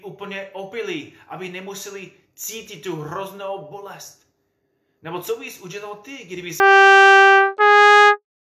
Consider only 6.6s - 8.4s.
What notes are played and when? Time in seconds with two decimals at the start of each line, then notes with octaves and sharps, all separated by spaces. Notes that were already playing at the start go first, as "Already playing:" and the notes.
Already playing: G4
7.60 G#4